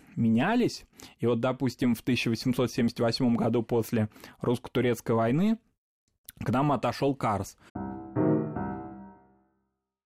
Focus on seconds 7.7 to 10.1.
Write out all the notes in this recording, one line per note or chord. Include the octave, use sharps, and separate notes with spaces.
C2
C3 D#3 F#3 A3
C2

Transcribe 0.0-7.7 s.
менялись. И вот, допустим, в 1878 году после русско-турецкой войны к нам отошел Карс.